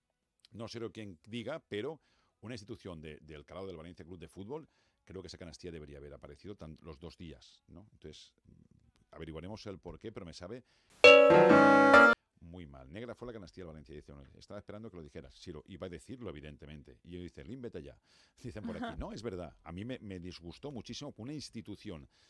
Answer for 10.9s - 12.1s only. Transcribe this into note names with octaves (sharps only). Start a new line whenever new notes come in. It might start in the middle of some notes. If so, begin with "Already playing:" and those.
C#4 B4 D5 F7
D#3 F3 F#3
G#2 D#3 C#4
A#3 D5 E6 F6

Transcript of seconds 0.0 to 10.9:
No sé lo quien diga, pero una institución de- del calado del Valencia Club de Fútbol creo que esa canastilla debería haber aparecido tan- los dos días, ¿no? Entonces, mm, averiguaremos el por qué, pero me sabe